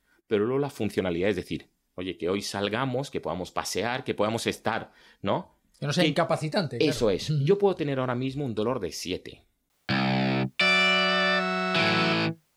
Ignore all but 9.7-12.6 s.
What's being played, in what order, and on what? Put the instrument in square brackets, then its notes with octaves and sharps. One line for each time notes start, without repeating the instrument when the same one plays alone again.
[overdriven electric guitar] C2
[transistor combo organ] F#3 E5 [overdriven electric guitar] D5
[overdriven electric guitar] A2 E3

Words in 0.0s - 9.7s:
pero luego la funcionalidad, es decir, oye, que hoy salgamos, que podamos pasear, que podamos estar, ¿no? Que no sea Que- incapacitante. claro. Eso es. Yo puedo tener ahora mismo un dolor de 7.